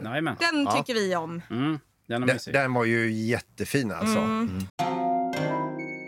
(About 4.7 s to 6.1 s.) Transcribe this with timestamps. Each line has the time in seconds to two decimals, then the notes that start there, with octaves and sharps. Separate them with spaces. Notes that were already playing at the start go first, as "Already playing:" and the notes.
4.79 F3 F#3 C4 F5
5.33 D#3 D4 C5
5.50 E4
5.79 C#7